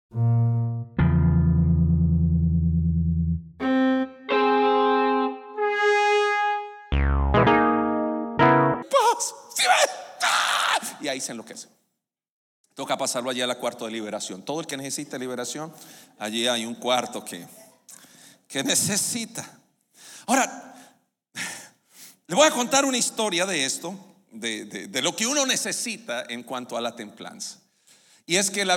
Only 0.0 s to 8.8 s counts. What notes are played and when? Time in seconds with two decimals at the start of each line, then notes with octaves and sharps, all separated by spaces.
0.14 A#2
0.99 E2 C#3 F3
3.60 C4
4.31 C4 G#4 C5
5.57 G#4
6.92 C#2
7.34 B2 E3 G#3
7.47 A#3 D#4 G#4
8.39 C#3 B3 E4 A#4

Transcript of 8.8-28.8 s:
paz. ¡Ah! Y ahí se enloquece. Toca pasarlo allí a la cuarto de liberación. Todo el que necesita liberación, allí hay un cuarto que, que necesita. Ahora, le voy a contar una historia de esto, de, de lo que uno necesita en cuanto a la templanza. Y es que la